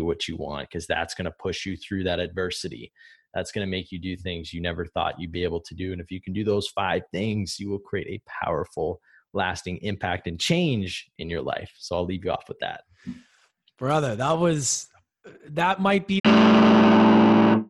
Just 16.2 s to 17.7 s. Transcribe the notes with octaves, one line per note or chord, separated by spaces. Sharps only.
A2 G3